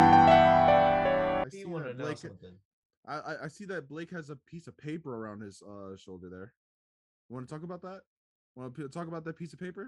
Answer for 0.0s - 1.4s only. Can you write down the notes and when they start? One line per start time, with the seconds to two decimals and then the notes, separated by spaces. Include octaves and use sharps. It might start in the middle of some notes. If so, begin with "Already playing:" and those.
Already playing: G2 E3 B3 E4 F#5 G5 A5
0.13 G5
0.27 E5
0.31 F#5
0.68 D5
1.05 C#5